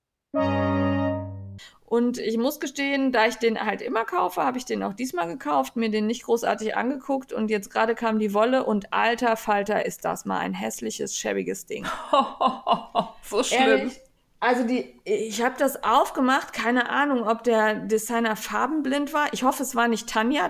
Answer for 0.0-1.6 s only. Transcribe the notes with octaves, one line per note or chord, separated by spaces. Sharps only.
G2 C#4 D#5 A#5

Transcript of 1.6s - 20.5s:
Und ich muss gestehen, da ich den halt immer kaufe, habe ich den auch diesmal gekauft, mir den nicht großartig angeguckt und jetzt gerade kam die Wolle und alter Falter ist das mal ein hässliches, schäbiges Ding. so schlimm. Ehrlich, also die, ich habe das aufgemacht, keine Ahnung, ob der Designer farbenblind war. Ich hoffe, es war nicht Tanja.